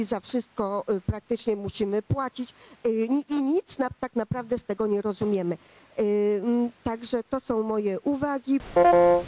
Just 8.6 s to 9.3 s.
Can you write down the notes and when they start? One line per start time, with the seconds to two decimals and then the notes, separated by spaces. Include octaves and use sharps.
8.76 F3
8.84 F4
8.92 F3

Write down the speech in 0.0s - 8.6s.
za wszystko y, praktycznie musimy płacić y, i nic tak naprawdę z tego nie rozumiemy. Y, Także to są moje uwagi,